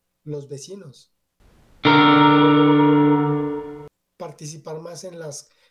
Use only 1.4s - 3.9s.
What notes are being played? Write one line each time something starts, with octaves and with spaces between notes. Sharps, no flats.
D3 A#4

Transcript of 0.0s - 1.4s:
los vecinos,